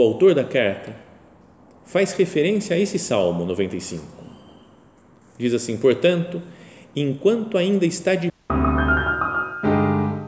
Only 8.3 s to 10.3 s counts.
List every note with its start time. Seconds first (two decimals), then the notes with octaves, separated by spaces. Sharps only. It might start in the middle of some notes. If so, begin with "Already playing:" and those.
8.50 D2 C3 G3 D#6
8.64 D#6
8.78 G6
8.88 F6
8.97 G6
9.06 F6
9.21 D#6
9.35 F6
9.63 G2 D3 G#3 D#4 G4